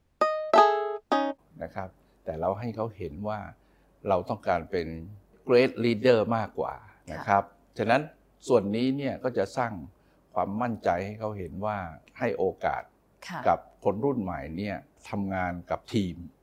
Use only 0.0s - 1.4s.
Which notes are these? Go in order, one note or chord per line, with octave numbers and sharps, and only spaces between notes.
D#5
G#4 A4 E5
C#4 D#4